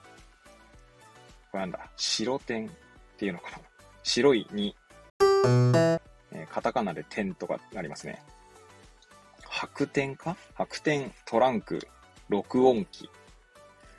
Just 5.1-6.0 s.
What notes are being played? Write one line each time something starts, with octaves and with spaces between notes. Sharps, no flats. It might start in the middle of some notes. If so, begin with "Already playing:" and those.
G4
B2
E3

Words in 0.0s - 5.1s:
れなんだ？白点っていうのかな？白いに、